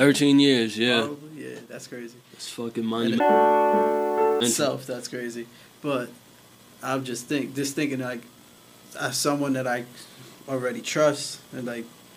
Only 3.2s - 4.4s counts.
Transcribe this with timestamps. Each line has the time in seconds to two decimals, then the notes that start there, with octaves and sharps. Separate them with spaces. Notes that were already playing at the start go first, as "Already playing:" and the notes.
Already playing: D4 F#4
3.29 A3
3.73 A3
4.17 A4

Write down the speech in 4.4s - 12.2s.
In itself, that's crazy. But I'm just think, just thinking like, as someone that I already trust, and like,